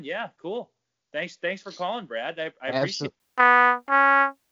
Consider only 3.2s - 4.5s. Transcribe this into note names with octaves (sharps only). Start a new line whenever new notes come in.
B3
C#4